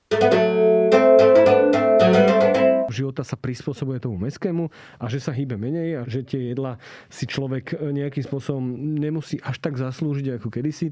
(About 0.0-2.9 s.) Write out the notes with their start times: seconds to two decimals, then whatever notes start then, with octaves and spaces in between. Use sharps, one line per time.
0.11 A3
0.21 B3
0.31 F#3 A3
0.92 A3 C4
1.19 A3 C4
1.35 E4
1.46 B3 D4
1.73 A3 C4
2.00 F#3 A3
2.13 G3 B3
2.28 A3 C4
2.41 B3 D4
2.54 C4 E4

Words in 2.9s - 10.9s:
života sa prispôsobuje tomu mestskému a že sa hýbe menej a že tie jedla si človek nejakým spôsobom nemusí až tak zaslúžiť ako kedysi.